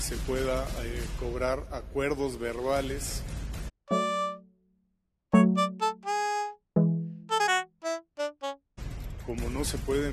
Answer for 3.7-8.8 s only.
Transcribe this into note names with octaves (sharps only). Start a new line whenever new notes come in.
F#3 A3 D5
F#3 A3 C#5
D5
A4
G#4
E3 G#3
A4
G#4
F#4
E4
D4
C#4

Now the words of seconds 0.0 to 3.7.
se pueda eh, cobrar acuerdos verbales